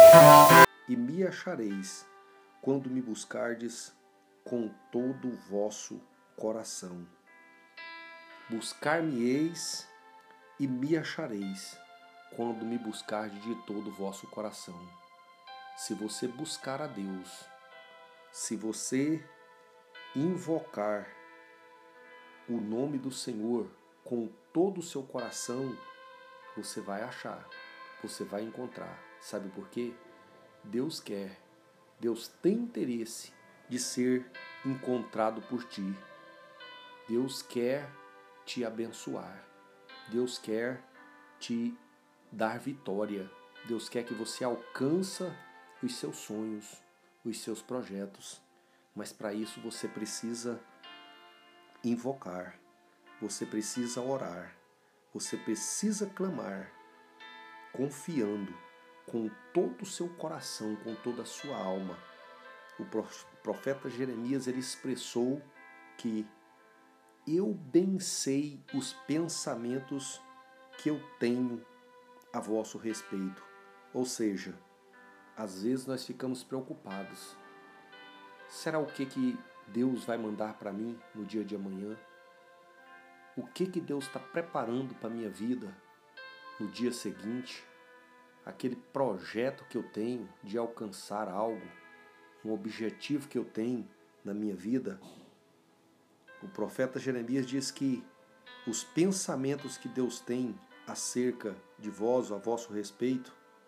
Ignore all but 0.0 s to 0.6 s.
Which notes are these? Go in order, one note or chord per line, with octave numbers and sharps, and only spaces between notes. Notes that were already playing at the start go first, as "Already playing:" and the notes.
Already playing: E5
E3
D3
C3 E3